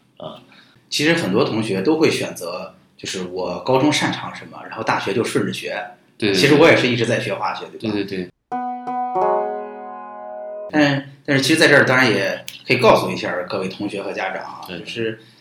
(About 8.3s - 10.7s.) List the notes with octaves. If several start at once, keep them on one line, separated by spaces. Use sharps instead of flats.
B3
B3
F#3
G#3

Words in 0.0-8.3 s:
啊，其实很多同学都会选择，就是我高中擅长什么，然后大学就顺着学。对，其实我也是一直在学化学，对吧？对对对。